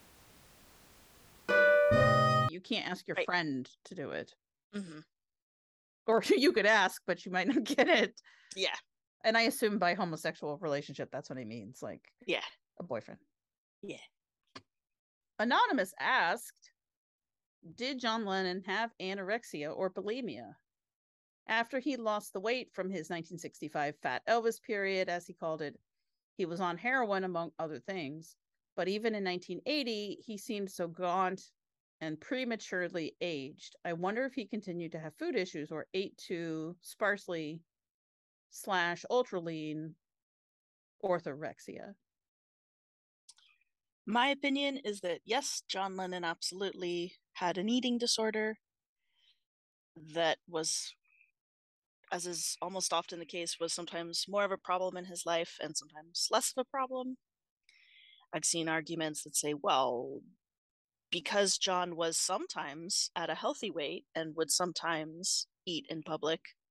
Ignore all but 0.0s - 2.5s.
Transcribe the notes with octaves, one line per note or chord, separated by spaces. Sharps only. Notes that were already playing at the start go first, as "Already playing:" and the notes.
B4 D5
A2 C3 C4 D#5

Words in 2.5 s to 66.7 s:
You can't ask your Right. friend to do it. cute. hmm Or you could ask, but you might not get it. Yeah, And I assume by homosexual relationship, that's what he means, like yeah. a boyfriend. Yeah. Anonymous asked, Did John Lennon have anorexia or bulimia? After he lost the weight from his 1965 Fat Elvis period, as he called it, he was on heroin, among other things. But even in 1980, he seemed so gaunt and prematurely aged. I wonder if he continued to have food issues or ate too sparsely slash ultra lean orthorexia. My opinion is that yes, John Lennon absolutely had an eating disorder that was, as is almost often the case, was sometimes more of a problem in his life and sometimes less of a problem. I've seen arguments that say, well, because John was sometimes at a healthy weight and would sometimes eat in public